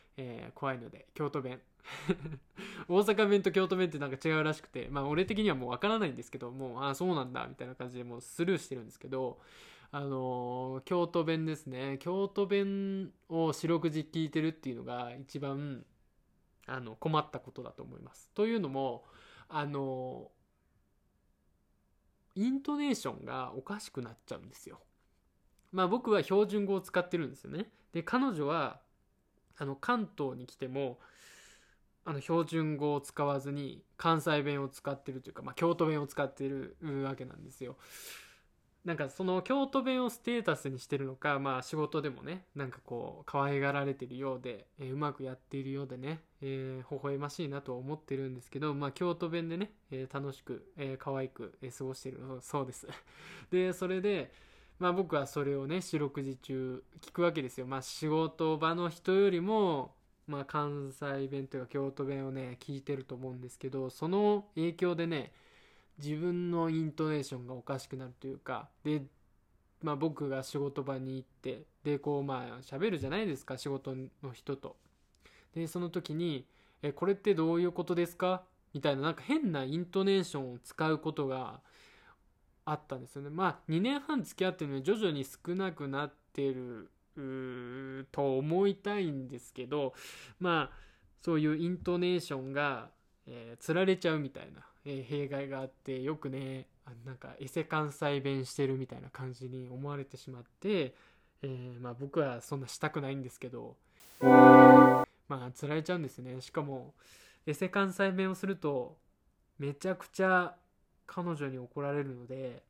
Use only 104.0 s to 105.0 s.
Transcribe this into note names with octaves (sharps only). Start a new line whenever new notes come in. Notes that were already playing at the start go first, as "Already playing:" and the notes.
C3 D4 B4 F#5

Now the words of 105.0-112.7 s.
まあつられちゃうんですね。しかもエセ関西弁をするとめちゃくちゃ彼女に怒られるので